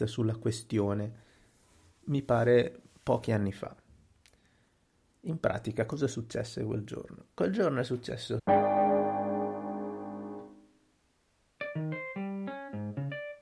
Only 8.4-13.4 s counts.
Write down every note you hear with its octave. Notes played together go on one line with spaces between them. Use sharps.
G#1 D4 G#4 D5 G5
D5
D#3
C5
G3
C#4
G#2
C#3
D5